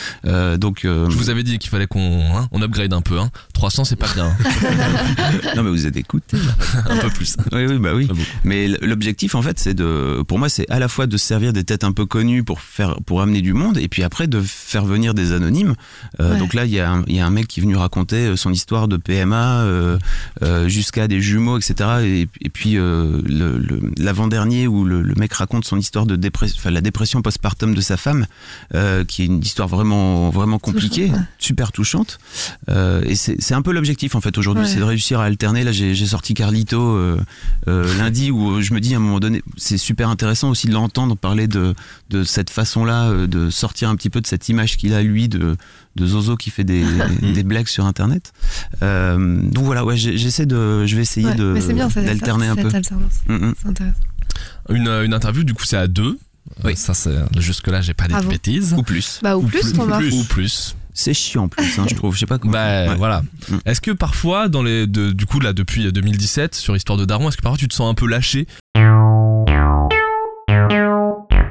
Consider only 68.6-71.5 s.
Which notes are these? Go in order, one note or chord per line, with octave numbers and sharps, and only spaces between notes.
A2
D2
A4
G#2
G#3
F#1